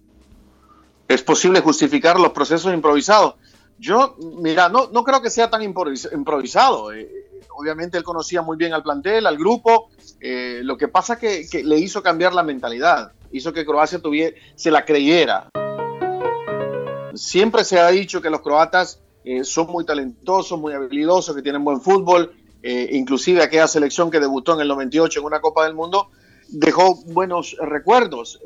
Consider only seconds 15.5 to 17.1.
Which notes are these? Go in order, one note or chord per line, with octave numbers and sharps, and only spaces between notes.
C#3 G#3 D#5
A#4
F#4
B4
A#4
C#3 G#3 D#5
C#5
B4
C#5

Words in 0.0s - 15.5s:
Es posible justificar los procesos improvisados. Yo, mira, no, no creo que sea tan improvisado. Eh, obviamente él conocía muy bien al plantel, al grupo. Eh, lo que pasa que, que le hizo cambiar la mentalidad, hizo que Croacia tuviera, se la creyera.